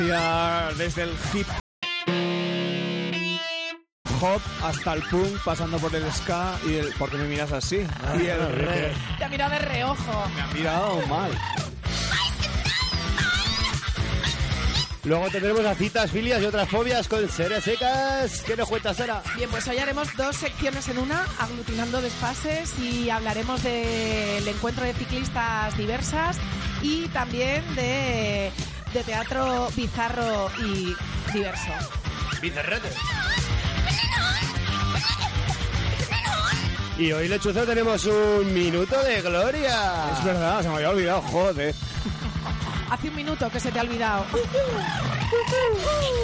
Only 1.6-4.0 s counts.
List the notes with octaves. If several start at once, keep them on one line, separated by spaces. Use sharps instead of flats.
F4
C#2 F3
E4